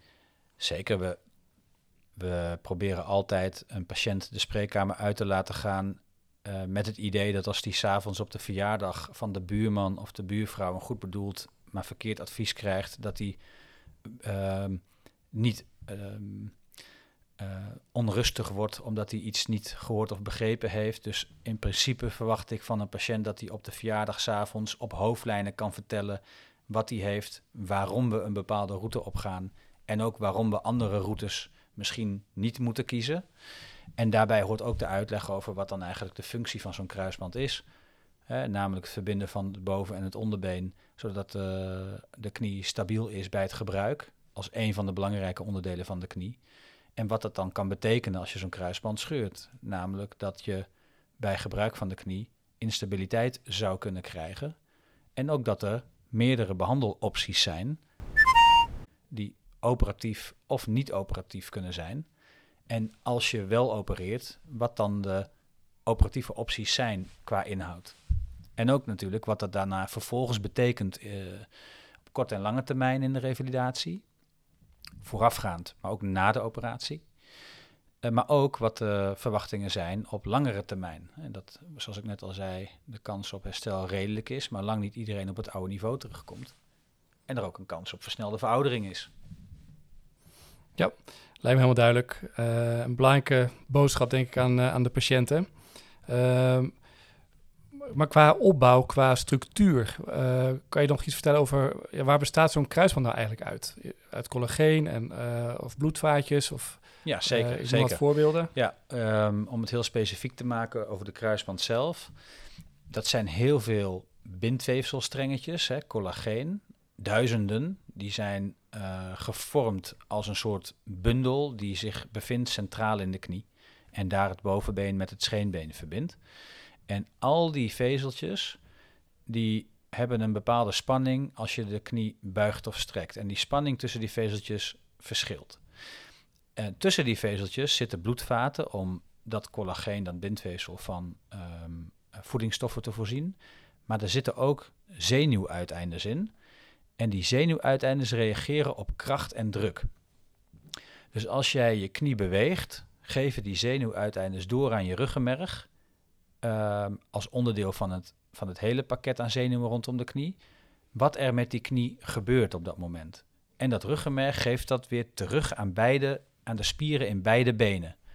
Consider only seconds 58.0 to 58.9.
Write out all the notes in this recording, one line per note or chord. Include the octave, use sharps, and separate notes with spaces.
A6
C6
A#5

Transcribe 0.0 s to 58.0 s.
Zeker. We, we proberen altijd een patiënt de spreekkamer uit te laten gaan met het idee dat als die s'avonds op de verjaardag van de buurman of de buurvrouw een goed bedoeld, maar verkeerd advies krijgt, dat hij ehm, niet um, uh, onrustig wordt omdat hij iets niet gehoord of begrepen heeft. Dus in principe verwacht ik van een patiënt dat hij op de verjaardagsavonds op hoofdlijnen kan vertellen wat hij heeft, waarom we een bepaalde route opgaan en ook waarom we andere routes misschien niet moeten kiezen. En daarbij hoort ook de uitleg over wat dan eigenlijk de functie van zo'n kruisband is. Namelijk het verbinden van het boven- en het onderbeen, zodat uh, de knie stabiel is bij het gebruik, als een van de belangrijke onderdelen van de knie. En wat dat dan kan betekenen als je zo'n kruisband scheurt. Namelijk dat je bij gebruik van de knie instabiliteit zou kunnen krijgen. En ook dat er meerdere behandelopties zijn